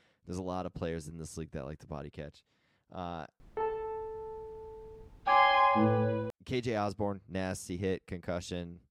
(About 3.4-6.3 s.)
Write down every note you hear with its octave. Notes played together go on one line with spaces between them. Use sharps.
A4 A5
C#5 G5 G#5 C6 D6 G#6
A2 B4